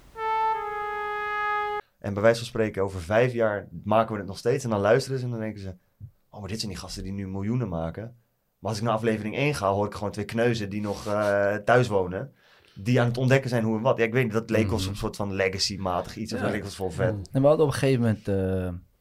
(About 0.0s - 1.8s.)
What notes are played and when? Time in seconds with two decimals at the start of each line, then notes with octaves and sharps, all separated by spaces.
0.17 A4
0.55 G#4